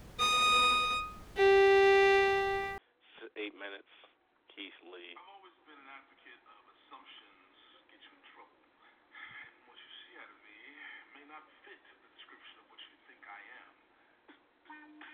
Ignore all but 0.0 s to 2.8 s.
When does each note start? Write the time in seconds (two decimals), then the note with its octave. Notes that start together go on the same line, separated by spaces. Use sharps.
0.20 D#6
1.37 G4